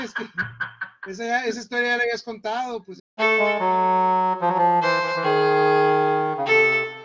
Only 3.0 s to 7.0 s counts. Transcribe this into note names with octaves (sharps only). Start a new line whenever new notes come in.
A3 A4
G#3
F#3
F3
F#3
F3
E3 C5
E3
E3
D#3 G#4
C#3
C3 A4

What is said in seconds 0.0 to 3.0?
Es que esa, esa, historia ya la habías contado, pues